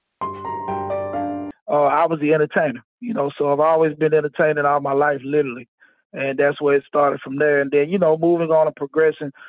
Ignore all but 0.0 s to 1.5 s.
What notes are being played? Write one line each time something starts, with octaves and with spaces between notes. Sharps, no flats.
G2 C6
A#5
G2 G5
D5
D4 F5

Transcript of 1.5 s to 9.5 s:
uh, I was the entertainer, you know, so I've always been entertaining all my life, literally. And that's where it started from there. And then, you know, moving on and progressing